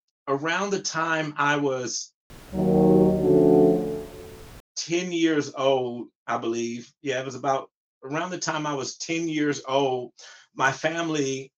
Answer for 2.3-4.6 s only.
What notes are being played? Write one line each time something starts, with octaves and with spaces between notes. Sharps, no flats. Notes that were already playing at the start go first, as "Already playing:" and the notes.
D#2 D#3 F#3
D3 F3 A3 C#4 F#4